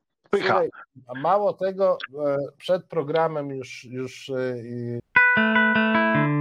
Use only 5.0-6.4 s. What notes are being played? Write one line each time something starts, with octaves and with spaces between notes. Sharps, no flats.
B4
A3
B4
A3
E4
D3